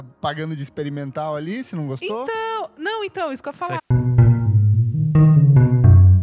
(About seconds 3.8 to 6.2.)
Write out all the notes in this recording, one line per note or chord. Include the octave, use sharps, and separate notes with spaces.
B2
A#2
G#2
A#2
D#3
D#3
C#3
B2
F#2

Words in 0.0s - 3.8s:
pagando de experimental ali? Você não gostou? Não, não, então, isso que eu ia Foi falar.